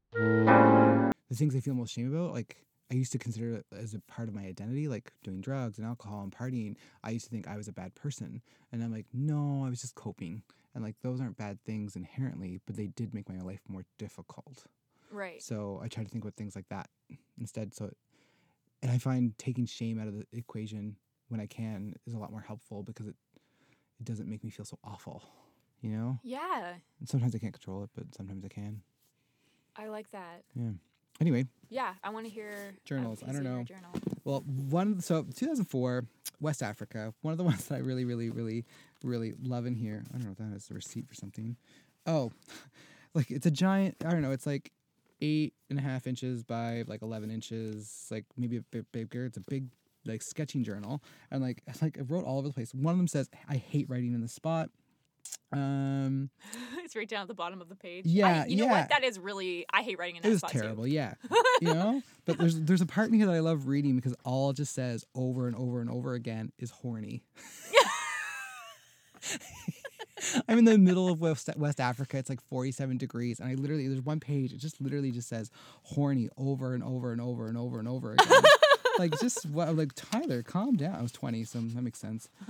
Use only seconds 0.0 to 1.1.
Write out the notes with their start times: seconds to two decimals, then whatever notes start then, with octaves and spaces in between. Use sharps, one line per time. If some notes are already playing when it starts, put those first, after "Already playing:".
0.15 A2 A#4
0.47 A#2 C#3 G3 C4 C#4